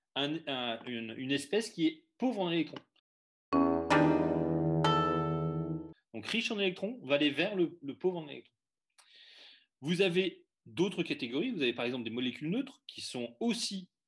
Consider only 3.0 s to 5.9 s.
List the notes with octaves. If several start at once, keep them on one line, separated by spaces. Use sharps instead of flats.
E2 C#4
E2 D#3 E3 G3 D4 D#4
A4